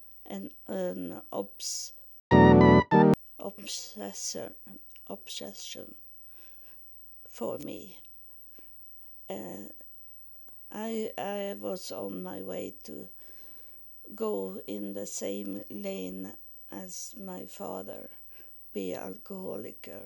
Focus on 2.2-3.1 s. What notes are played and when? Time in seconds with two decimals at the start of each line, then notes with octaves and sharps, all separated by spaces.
2.31 E2 B2 F#3 A3 D4 A#5
2.61 B5
2.91 D#3 G3 A#3 A5